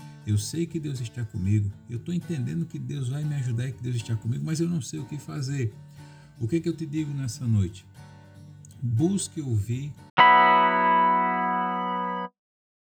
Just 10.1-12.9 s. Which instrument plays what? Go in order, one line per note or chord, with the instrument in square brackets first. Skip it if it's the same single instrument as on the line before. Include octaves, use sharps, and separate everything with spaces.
[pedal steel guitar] F#3 B3 E4 B5